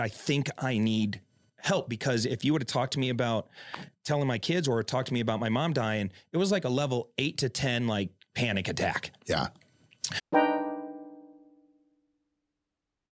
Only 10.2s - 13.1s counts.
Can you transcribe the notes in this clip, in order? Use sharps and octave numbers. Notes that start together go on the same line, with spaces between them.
D4 D#4 B4 G5 A#5